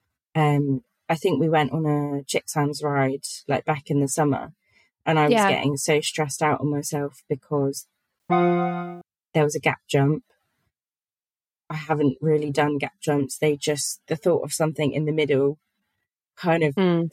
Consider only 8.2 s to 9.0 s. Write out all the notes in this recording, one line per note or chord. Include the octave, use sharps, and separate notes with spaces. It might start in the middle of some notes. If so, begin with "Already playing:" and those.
F3 F4 F5 F#5 D#6